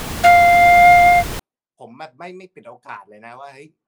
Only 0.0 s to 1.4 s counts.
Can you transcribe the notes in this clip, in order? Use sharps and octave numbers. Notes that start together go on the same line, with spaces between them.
F5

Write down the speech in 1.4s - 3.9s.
ผมแบบไม่ไม่ปิดโอกาสเลยนะว่าเฮ้ย